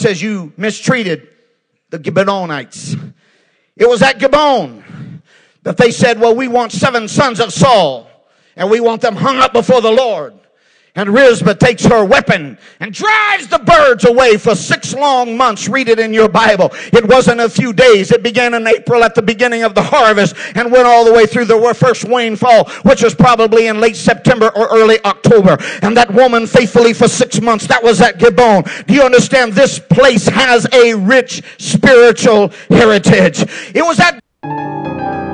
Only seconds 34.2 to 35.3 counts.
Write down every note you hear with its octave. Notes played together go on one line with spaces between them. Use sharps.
D3 G#5
A5
G#5
G3
F2 G#5
G5
G3
G#5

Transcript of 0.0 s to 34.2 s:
says, You mistreated the Gibeonites. It was at Gibeon that they said, Well, we want seven sons of Saul, and we want them hung up before the Lord. And Rizpah takes her weapon and drives the birds away for six long months. Read it in your Bible. It wasn't a few days. It began in April at the beginning of the harvest and went all the way through the first rainfall, which was probably in late September or early October. And that woman faithfully for six months, that was at Gibeon. Do you understand? This place has a rich spiritual heritage. It was at